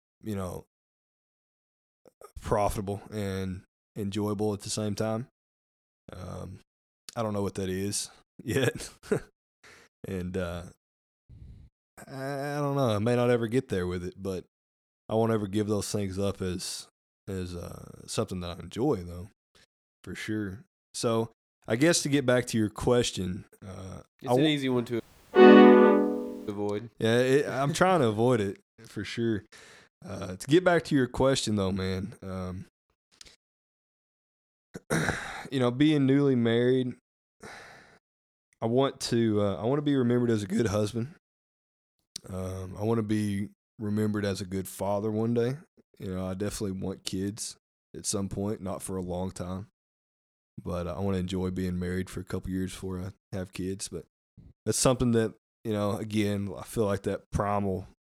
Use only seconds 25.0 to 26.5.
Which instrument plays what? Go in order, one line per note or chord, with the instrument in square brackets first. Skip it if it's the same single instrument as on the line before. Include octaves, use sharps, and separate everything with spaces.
[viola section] G#3 B3 D4 F#4